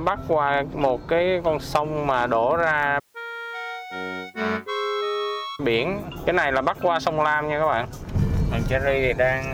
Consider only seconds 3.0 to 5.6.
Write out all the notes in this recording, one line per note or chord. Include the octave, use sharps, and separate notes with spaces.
A#4
F#5
F#2 A#4
F#2 G3 A3 F#4 F#5
G#4 C5 C#6 E6
D#5